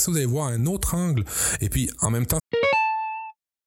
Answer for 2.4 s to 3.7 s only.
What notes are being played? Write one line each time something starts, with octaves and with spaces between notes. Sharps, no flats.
A#4
C#5
A5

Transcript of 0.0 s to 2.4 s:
ça, vous allez voir un autre angle. Et puis, en même temps,